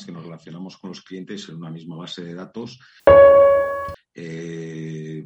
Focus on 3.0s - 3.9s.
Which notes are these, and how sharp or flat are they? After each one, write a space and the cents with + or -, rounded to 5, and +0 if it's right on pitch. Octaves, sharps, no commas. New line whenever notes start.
C#5 +10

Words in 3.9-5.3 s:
eh,